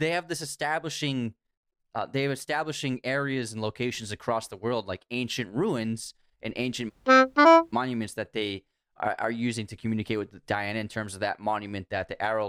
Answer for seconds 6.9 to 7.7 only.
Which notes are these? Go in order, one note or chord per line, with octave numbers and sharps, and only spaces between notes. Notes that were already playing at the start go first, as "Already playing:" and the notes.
C4
D4
E4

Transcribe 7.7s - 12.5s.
monuments that they are, are using to communicate with Diana in terms of that monument that the arrow